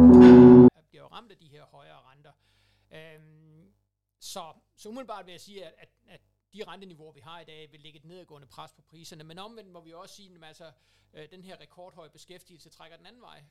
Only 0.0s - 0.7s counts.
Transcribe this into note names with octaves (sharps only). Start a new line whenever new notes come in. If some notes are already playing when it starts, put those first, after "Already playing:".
Already playing: E2
F#3
C3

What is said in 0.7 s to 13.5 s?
bliver ramt af de her højere renter. Øhm, så, så umiddelbart vil jeg sige, at, at, at de renteniveauer, vi har i dag, vil lægge et nedadgående pres på priserne. Men omvendt må vi også sige, at altså, øh, den her rekordhøje beskæftigelse trækker den anden vej.